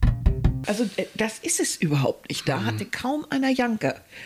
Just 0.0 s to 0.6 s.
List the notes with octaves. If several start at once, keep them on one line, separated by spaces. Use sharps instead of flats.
C3
C#3
C3
C3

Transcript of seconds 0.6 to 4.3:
also äh, das ist es überhaupt nicht. Da mhm. hatte kaum einer Janker.